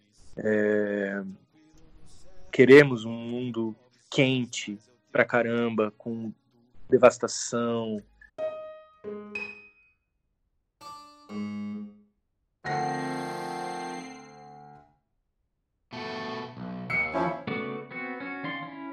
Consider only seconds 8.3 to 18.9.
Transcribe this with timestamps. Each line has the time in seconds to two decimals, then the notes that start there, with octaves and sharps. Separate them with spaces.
8.38 D#5
9.04 G#3
9.35 D#7
10.81 D4
11.29 G#2
12.64 D2 D#3 F3 C4 F#5 A#6 C7
15.93 B2 A3
16.57 B1
16.90 D#2 E6 C7 C#7
17.14 F3 C#4 E4 C#5 B5
17.47 C#3 A3 B3 F#4 D5
17.91 B3 C4 F#4
18.20 C#4 F#4
18.43 D#3 C#4 D5 F5 C6
18.63 C#4 E4